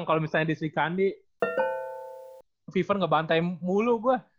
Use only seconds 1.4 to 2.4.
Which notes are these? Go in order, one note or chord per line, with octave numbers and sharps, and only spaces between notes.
B4 E5
C5 A5